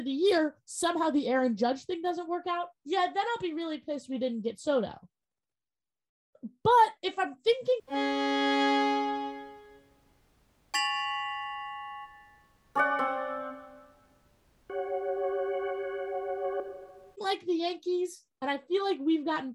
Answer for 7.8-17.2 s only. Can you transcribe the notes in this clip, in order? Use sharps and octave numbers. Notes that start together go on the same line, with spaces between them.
C#4 G#4
G#5 C#6 A6 B6 F7 F#7
C#4 D5 F#5
C4
G4 C#5 F#5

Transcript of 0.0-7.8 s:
the year somehow the Aaron Judge thing doesn't work out, yeah, then I'll be really pissed we didn't get Soto. But if I'm thinking